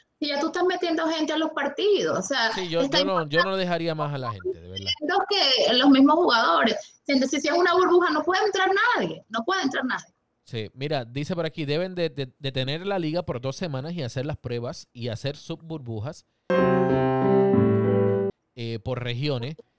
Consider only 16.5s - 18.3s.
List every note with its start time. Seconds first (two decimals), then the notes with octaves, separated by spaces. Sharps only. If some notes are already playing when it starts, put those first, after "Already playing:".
Already playing: F#3 C5
16.58 C3
16.89 C3
17.22 G3
17.53 A2
17.84 G3 B4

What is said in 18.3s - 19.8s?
eh, por regiones